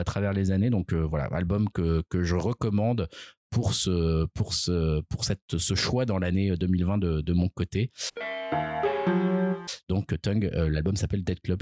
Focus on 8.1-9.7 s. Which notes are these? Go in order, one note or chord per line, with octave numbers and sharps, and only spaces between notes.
A#4 E5
D#2
G4 G#4 C#5 G#5
F3 F#3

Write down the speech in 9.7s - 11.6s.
Donc Tung l'album s'appelle Dead Club.